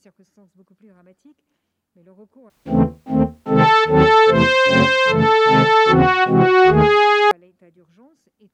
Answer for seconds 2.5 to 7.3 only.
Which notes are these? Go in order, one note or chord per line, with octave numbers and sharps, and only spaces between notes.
D#2 C#3 E3 A3 C4
D#2 D#3 A3 C4
C3 D#3 G#3 C4 A4
D#2 D#3 F#3 C4 A4
E2 C3 E3 A3 C5
F#2 C#3 F#3 A3 C4
F#2 C#3 E3 A3 A4
C3 D#3 G#3 C4
D#2 C#3 E3 C4 F#4
C3 E3 G#3 C4 F#4
D#2 D#3 A3 G#4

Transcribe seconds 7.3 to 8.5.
à l'état d'urgence est